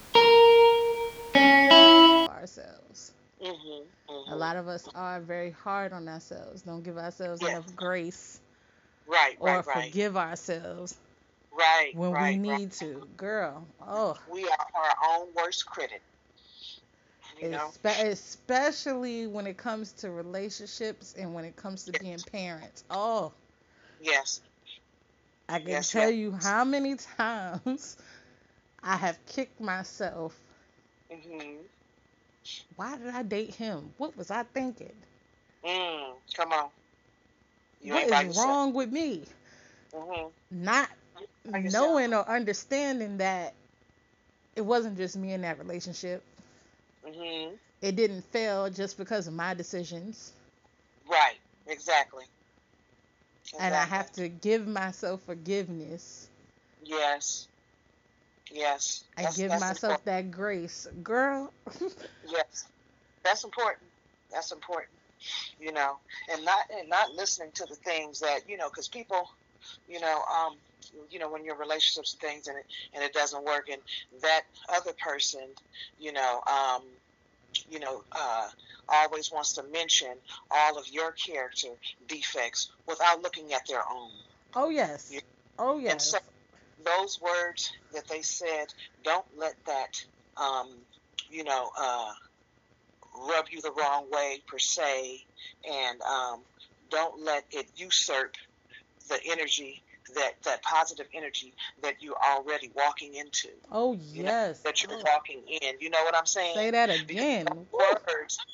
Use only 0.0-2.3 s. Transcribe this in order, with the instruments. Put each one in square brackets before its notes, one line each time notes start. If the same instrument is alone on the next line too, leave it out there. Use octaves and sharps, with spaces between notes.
[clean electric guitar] A#4
C#4
E4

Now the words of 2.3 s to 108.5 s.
ourselves. Mm-hmm, mm-hmm. A lot of us are very hard on ourselves. Don't give ourselves yes. enough grace. Right, or right, right. forgive ourselves. Right. When right, we need right. to. Girl, oh. We are our own worst critic know? especially when it comes to relationships and when it comes to being parents. Oh, yes. I can yes, tell yes. you how many times I have kicked myself. Mm-hmm. Why did I date him? What was I thinking? Mm, come on. You what is wrong with me? Mm-hmm. Not knowing or understanding that it wasn't just me in that relationship. Mm-hmm. It didn't fail just because of my decisions. Right. Exactly. exactly. And I have to give myself forgiveness. Yes. Yes. I give myself important. that grace, girl. yes. That's important. That's important. You know, and not and not listening to the things that you know, because people, you know, um, you know when your relationships and things and it and it doesn't work and that other person you know um you know uh always wants to mention all of your character defects without looking at their own. Oh yes. You, oh yes. and so, those words that they said, don't let that, um, you know, uh, rub you the wrong way per se, and um, don't let it usurp the energy that that positive energy that you're already walking into. Oh you know, yes. that you're Oh, walking in. You know what I'm saying? Say that again. words